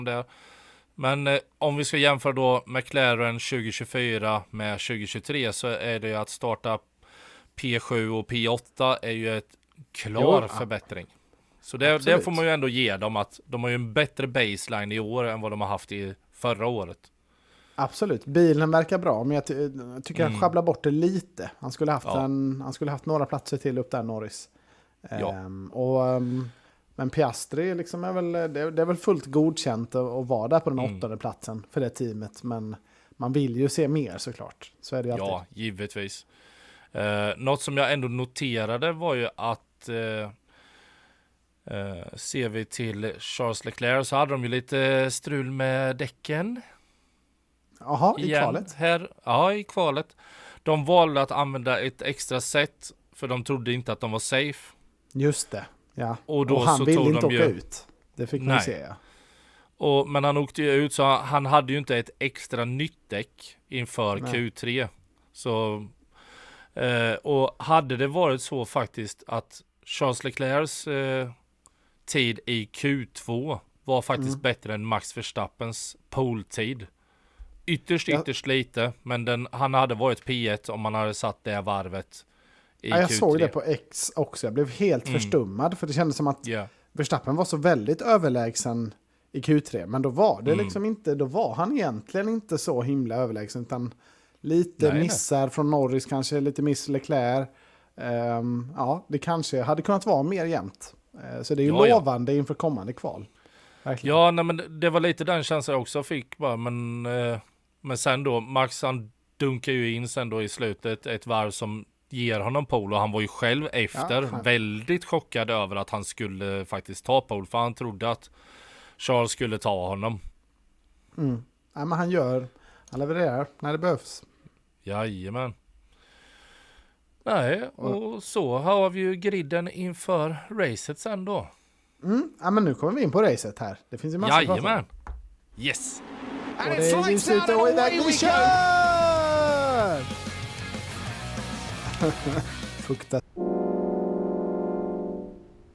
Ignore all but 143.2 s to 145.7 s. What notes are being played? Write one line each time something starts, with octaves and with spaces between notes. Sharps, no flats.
F#3 G#3 B3 D4 F4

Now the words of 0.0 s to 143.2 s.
där. Men eh, om vi ska jämföra då McLaren 2024 med 2023 så är det ju att starta P7 och P8 är ju ett klar jo, förbättring. Så det, det, får man ju ändå ge dem att de har ju en bättre baseline i år än vad de har haft i förra året. Absolut, bilen verkar bra, men jag, ty tycker mm. han sjabblar bort det lite. Han skulle haft, ja. en, han skulle haft några platser till upp där, Norris. Ja. Um, och, um, men Piastri liksom är väl, det, det, är väl fullt godkänt att, att vara där på den mm. åttonde platsen för det teamet. Men man vill ju se mer såklart. Så är det ju alltid. Ja, givetvis. Uh, något som jag ändå noterade var ju att uh, uh, ser vi till Charles Leclerc så hade de ju lite strul med däcken. Jaha, i kvalet? Här, ja, i kvalet. De valde att använda ett extra set för de trodde inte att de var safe. Just det, ja. Och, då och han ville inte åka ju... ut. Det fick man se, ja. Och, men han åkte ju ut så han hade ju inte ett extra nytt däck inför Nej. Q3. Så, eh, och hade det varit så faktiskt att Charles Leclercs eh, tid i Q2 var faktiskt mm. bättre än Max Verstappens poltid. Ytterst, ytterst ja. lite, men den, han hade varit P1 om man hade satt det varvet i ja, Jag Q3. såg det på X också, jag blev helt mm. förstummad för det kändes som att yeah. Verstappen var så väldigt överlägsen i Q3, men då var det mm. liksom inte, då var han egentligen inte så himla överlägsen, utan lite nej, missar nej. från Norris, kanske lite miss Leclerc. Um, ja, det kanske hade kunnat vara mer jämnt. Uh, så det är ju ja, lovande ja. inför kommande kval. Verkligen. Ja, nej, men det var lite den känslan jag också fick bara, men uh men sen då, Max han dunkar ju in sen då i slutet ett varv som ger honom pole och han var ju själv efter ja, väldigt chockad över att han skulle faktiskt ta pole för han trodde att Charles skulle ta honom. Mm. Ja, men han gör, han levererar när det behövs. Jajamän. Nej, och så har vi ju griden inför racet sen då. Mm. Ja, men nu kommer vi in på racet här. Det finns ju massa Jajamän. Yes. Och det visst ut och iväg vi kör! Fukta